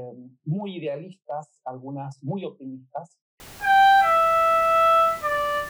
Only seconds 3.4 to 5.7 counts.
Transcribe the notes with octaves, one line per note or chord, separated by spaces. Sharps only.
G5
E5
D5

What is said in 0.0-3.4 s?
muy idealistas, algunas muy optimistas.